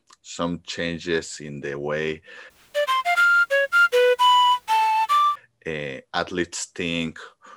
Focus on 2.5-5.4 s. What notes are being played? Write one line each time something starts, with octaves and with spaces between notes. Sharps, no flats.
D5
C6
F5
F6
C#5
F6
B4
B5
A5
D6